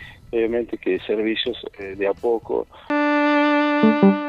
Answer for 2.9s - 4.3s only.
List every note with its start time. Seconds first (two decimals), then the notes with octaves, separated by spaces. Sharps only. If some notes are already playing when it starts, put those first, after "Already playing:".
Already playing: D4
3.83 A3
4.03 G3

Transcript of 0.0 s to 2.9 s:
obviamente que servicios eh, de a poco